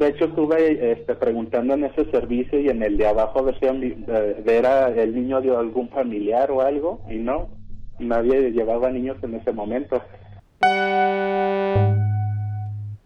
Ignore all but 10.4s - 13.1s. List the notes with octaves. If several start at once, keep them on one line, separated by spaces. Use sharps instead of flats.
G3 F#5
G#2